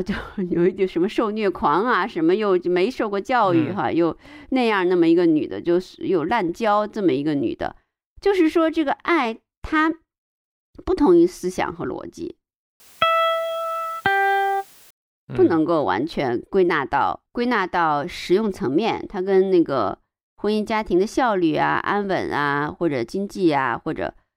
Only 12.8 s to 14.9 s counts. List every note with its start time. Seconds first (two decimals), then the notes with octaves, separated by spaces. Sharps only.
13.02 E5
14.06 G4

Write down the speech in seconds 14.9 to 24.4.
不能够完全归纳到归纳到实用层面。它跟那个婚姻家庭的效率啊、安稳啊，或者经济啊，或者